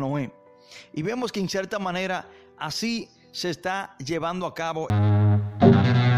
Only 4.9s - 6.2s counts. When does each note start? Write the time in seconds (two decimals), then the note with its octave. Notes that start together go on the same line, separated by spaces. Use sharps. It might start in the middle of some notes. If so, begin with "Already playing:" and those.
Already playing: G#2
5.62 G#2 C3 D#3 F#3 A#3
5.73 G2
5.84 B2
5.94 B2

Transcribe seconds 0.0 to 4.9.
Noé. Y vemos que en cierta manera así se está llevando a cabo